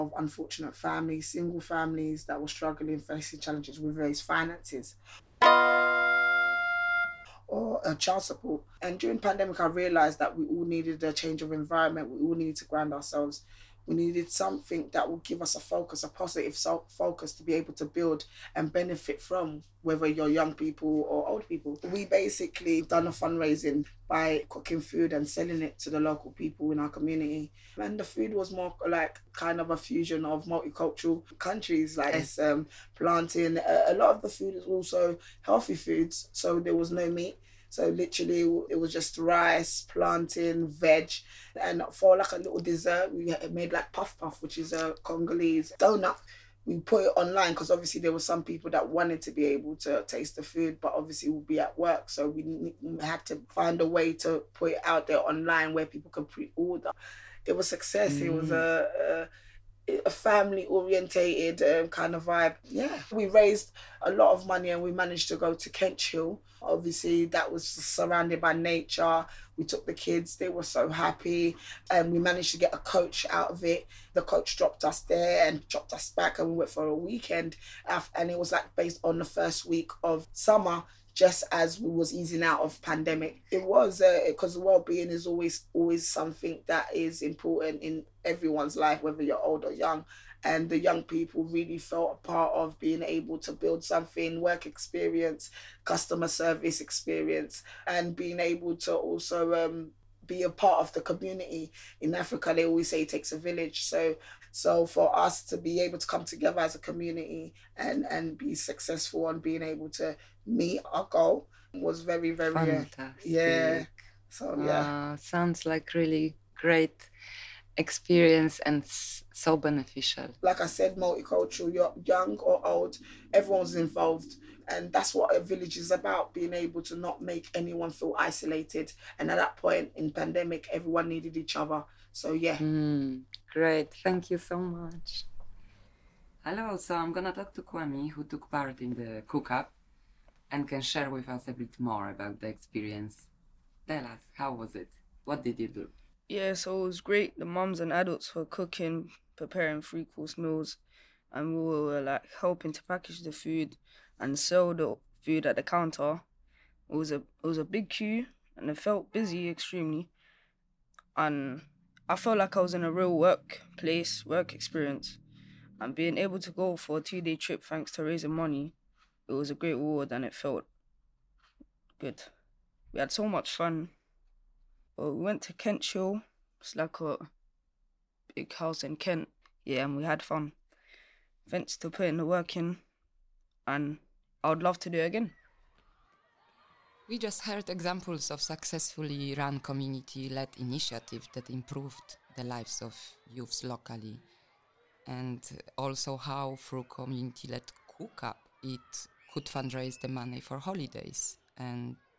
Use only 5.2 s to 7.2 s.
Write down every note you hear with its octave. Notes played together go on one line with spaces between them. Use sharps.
B3 F4 D#5 F5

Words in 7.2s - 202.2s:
or uh, child support. And during pandemic, I realized that we all needed a change of environment. We all needed to ground ourselves we needed something that would give us a focus, a positive focus to be able to build and benefit from, whether you're young people or old people. We basically done a fundraising by cooking food and selling it to the local people in our community. And the food was more like kind of a fusion of multicultural countries, like this, um, plantain. A lot of the food is also healthy foods, so there was no meat so literally, it was just rice, plantain, veg, and for like a little dessert, we made like puff puff, which is a Congolese donut. We put it online because obviously there were some people that wanted to be able to taste the food, but obviously we'll be at work, so we had to find a way to put it out there online where people can pre-order. It was success. Mm. It was mm. a, a a family orientated um, kind of vibe. Yeah, we raised a lot of money and we managed to go to Kench Hill. Obviously, that was surrounded by nature. We took the kids, they were so happy, and we managed to get a coach out of it. The coach dropped us there and dropped us back, and we went for a weekend. And it was like based on the first week of summer just as we was easing out of pandemic. It was because uh, well-being is always always something that is important in everyone's life, whether you're old or young. And the young people really felt a part of being able to build something, work experience, customer service experience, and being able to also um, be a part of the community in Africa. They always say it takes a village. So so for us to be able to come together as a community and and be successful on being able to meet our goal was very very uh, Fantastic. yeah. So yeah, uh, sounds like really great experience and so beneficial. Like I said, multicultural, you're young or old, everyone's involved. And that's what a village is about being able to not make anyone feel isolated. And at that point in pandemic, everyone needed each other. So, yeah. Mm, great. Thank you so much. Hello. So, I'm going to talk to Kwame, who took part in the cook up and can share with us a bit more about the experience. Tell us, how was it? What did you do? Yeah, so it was great. The moms and adults were cooking, preparing three course meals, and we were like helping to package the food and sell the food at the counter. It was a it was a big queue, and it felt busy extremely. And I felt like I was in a real workplace, work experience, and being able to go for a two day trip thanks to raising money, it was a great reward, and it felt good. We had so much fun. Well, we went to Kench Hill. It's like a big house in Kent. Yeah, and we had fun. Thanks to putting the work in, and I would love to do again. We just heard examples of successfully run community led initiatives that improved the lives of youths locally, and also how through community led cook up it could fundraise the money for holidays. And